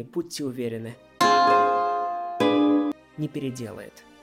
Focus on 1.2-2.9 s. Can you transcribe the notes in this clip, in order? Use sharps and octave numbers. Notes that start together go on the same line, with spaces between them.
C4 F4 G#4
G#4 C5
D4 G#4 B4